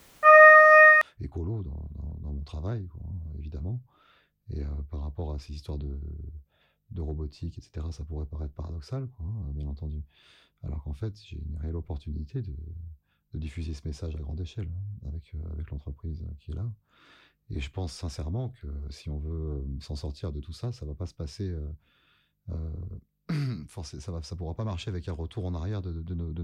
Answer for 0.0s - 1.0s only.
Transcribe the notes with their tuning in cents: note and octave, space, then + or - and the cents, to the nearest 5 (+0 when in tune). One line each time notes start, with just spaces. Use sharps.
D#5 -10